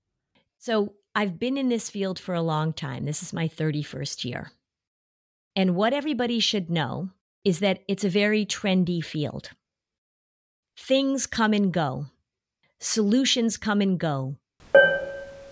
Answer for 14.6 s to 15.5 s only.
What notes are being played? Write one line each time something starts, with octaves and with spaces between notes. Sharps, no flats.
C#5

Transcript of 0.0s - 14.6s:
So, I've been in this field for a long time. This is my 31st year. And what everybody should know is that it's a very trendy field. Things come and go, solutions come and go,